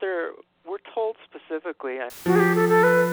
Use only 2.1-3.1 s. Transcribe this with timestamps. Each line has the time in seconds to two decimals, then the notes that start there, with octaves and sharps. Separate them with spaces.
2.26 F3 F#4
2.36 G#4
2.40 G4
2.55 A4
2.69 A4
2.83 B4